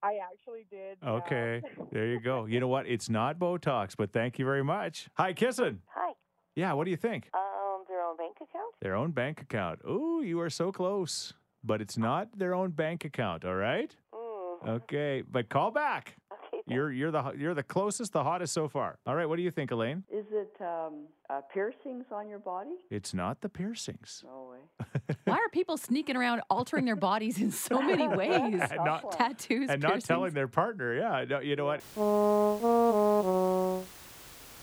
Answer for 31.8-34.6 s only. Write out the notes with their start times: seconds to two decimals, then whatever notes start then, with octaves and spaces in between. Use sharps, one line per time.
31.98 G#3
32.61 A#3
32.92 G#3
33.23 F#3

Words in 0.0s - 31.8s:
I actually did. yeah. Okay. There you go. You know what? It's not Botox, but thank you very much. Hi, Kissin. Hi. Yeah, what do you think? Their own bank account? Their own bank account. Ooh, you are so close. But it's not their own bank account, all right? Mm. Okay, but call back. Okay, You're you're the you're the closest, the hottest so far. All right, what do you think, Elaine? Is it um, uh, piercings on your body? It's not the piercings. No way. Why are people sneaking around altering their bodies in so many ways? And not Tattoos, and not telling their partner. Yeah, no, you know what?